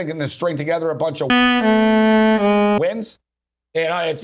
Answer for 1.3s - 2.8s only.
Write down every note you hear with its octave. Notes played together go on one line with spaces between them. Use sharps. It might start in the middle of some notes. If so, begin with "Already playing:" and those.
Already playing: B3
A3
G#3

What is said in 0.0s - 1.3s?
in going to string together a bunch of